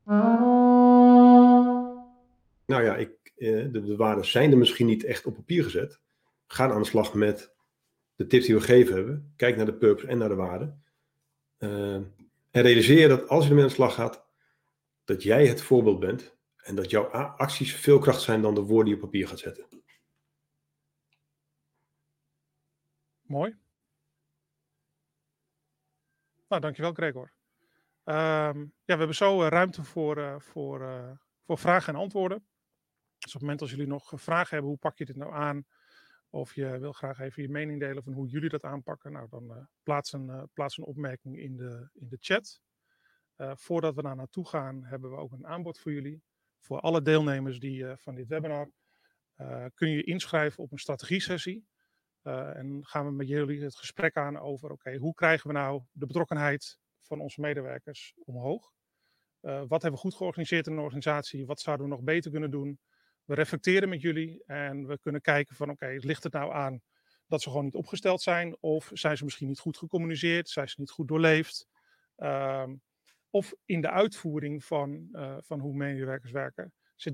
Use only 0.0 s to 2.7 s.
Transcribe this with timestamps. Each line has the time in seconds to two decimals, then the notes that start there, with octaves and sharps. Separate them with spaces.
0.09 G#3
0.23 A#3
0.37 B3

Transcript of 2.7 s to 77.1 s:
nou ja, ik, uh, de, de waarden zijn er misschien niet echt op papier gezet. Ga aan de slag met de tips die we gegeven hebben. Kijk naar de purpose en naar de waarde. Uh, en realiseer dat als je ermee aan de slag gaat, dat jij het voorbeeld bent en dat jouw acties veel kracht zijn dan de woorden die je op papier gaat zetten. Mooi. Nou, dankjewel Gregor. Um, ja, we hebben zo uh, ruimte voor, uh, voor, uh, voor vragen en antwoorden. Dus op het moment als jullie nog vragen hebben, hoe pak je dit nou aan? Of je wil graag even je mening delen van hoe jullie dat aanpakken. Nou, dan plaats, een, plaats een opmerking in de, in de chat. Uh, voordat we daar naartoe gaan, hebben we ook een aanbod voor jullie. Voor alle deelnemers die, van dit webinar kun je inschrijven op een strategie-sessie. en gaan we met jullie het gesprek aan over, oké, hoe krijgen we nou de betrokkenheid van onze medewerkers omhoog? wat hebben we goed georganiseerd in een organisatie? Wat zouden we nog beter kunnen doen? we reflecteren met jullie en we kunnen kijken van oké, ligt het nou aan dat ze gewoon niet opgesteld zijn of zijn ze misschien niet goed gecommuniceerd, zijn ze niet goed doorleefd um, of in de uitvoering van, uh, van hoe medewerkers werken, zit